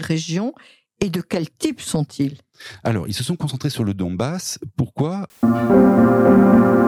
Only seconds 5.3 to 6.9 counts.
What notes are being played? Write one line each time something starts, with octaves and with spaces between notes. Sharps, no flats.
A#2
G3 C4
A#2
G3 C4
A#2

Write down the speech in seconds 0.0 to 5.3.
région? Et de quel type sont-ils? Alors, ils se sont concentrés sur le Donbass. Pourquoi?